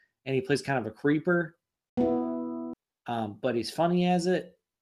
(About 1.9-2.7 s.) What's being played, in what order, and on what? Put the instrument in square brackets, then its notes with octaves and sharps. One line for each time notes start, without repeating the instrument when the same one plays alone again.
[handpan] B3 E4